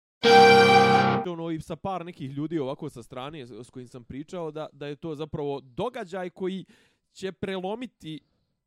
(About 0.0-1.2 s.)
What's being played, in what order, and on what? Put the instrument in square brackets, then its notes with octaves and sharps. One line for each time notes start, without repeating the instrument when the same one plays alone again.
[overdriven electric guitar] C2 A#3 [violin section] G5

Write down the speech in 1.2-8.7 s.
ono i sa par nekih ljudi ovako sa strane s, s kojim sam pričao da, da je to zapravo događaj koji će prelomiti